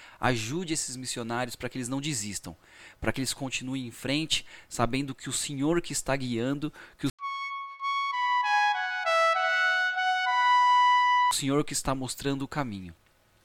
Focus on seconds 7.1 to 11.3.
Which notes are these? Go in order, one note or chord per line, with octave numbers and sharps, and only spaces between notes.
C#6
C#6
B5
G#5
F#5
E5
F#5
F#5
B5